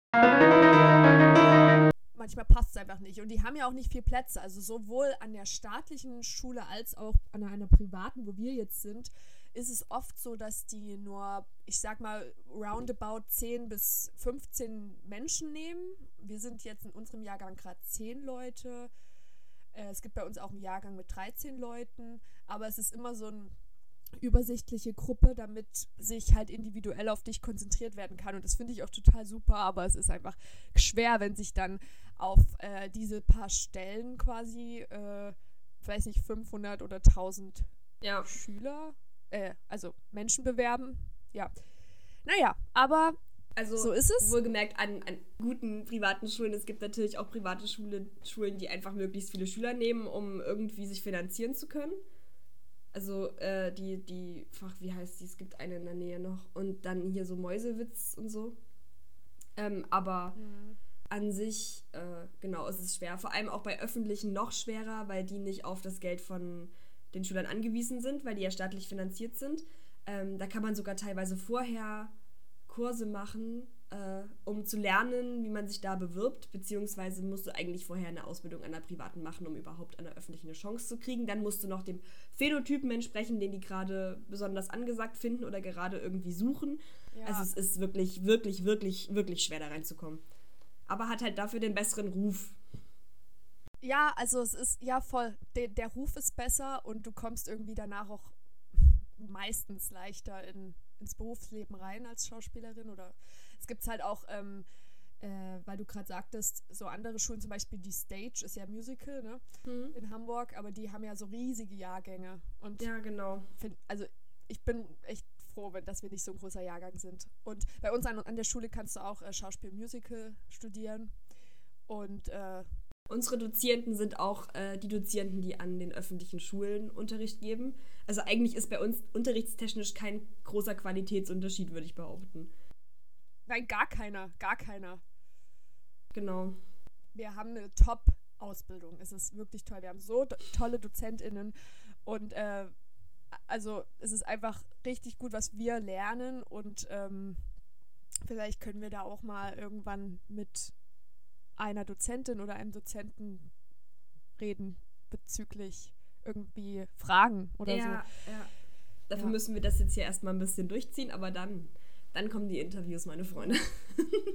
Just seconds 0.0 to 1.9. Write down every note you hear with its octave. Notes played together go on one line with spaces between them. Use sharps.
A#3
B3
C#4
E3 D#4
E4
D#4
D#3 E4
D#4
C#4
D#4
D#3 E4
D#4
D#4